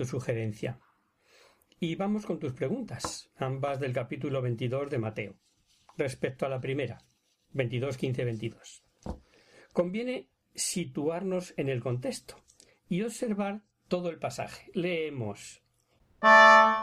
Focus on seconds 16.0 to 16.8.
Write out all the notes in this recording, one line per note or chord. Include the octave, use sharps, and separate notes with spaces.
A3 D5